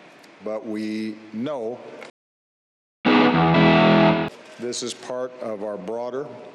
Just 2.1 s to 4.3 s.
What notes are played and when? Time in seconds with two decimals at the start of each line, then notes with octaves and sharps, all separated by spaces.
3.06 B3 D#4 G#4 B4
3.34 E2
3.54 E2 G#3 E4